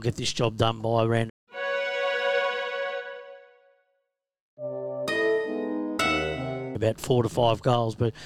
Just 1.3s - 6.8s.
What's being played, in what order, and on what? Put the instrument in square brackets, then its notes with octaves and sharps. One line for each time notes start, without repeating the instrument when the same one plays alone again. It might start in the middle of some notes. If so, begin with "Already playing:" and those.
[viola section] B4 C#5 F#5
[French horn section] C3 D5
[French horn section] E4 A4 [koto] D#5
[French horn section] G#3 B3 D#4
[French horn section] D#2 [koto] E5 F#5
[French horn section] C3